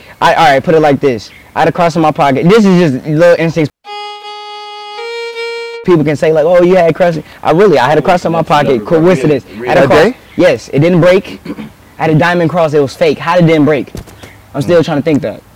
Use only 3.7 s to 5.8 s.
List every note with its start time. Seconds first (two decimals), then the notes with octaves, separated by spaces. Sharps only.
3.86 G#4
4.23 G#4
4.98 A#4
5.35 A#4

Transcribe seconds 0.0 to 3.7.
I all right. Put it like this. I had a cross in my pocket. This is just little instincts.